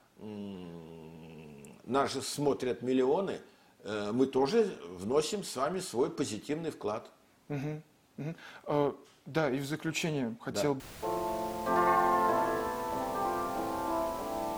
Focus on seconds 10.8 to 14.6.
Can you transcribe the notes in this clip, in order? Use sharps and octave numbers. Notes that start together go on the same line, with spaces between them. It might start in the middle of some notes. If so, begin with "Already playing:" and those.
A2 F3 A3
C3 F3 A3 G4
F4
F4
A4
B2 A3 E4
C3 G3
G4
F4
A2 E3 A3
E4
D3 G3